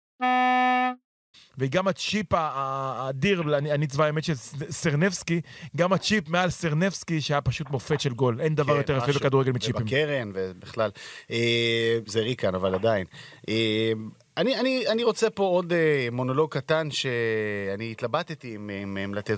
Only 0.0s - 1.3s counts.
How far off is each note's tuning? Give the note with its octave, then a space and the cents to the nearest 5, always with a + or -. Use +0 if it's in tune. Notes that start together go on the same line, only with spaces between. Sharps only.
B3 +35